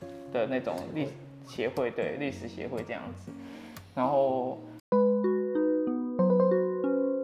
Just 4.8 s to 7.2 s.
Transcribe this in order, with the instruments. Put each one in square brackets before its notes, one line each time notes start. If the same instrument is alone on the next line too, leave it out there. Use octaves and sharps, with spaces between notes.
[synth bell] G#3 [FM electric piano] B4
[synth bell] F#4
D#4
B3
[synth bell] F#3 [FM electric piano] C5
[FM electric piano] B4
C5
[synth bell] F#4
C#4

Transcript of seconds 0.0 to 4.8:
的那种历协会，对历史协会这样子。然后